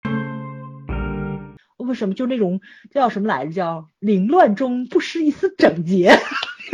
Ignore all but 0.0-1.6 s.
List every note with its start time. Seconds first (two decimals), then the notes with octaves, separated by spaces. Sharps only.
0.05 C#3 A3 C5
0.89 A#1 D3 G3 A#4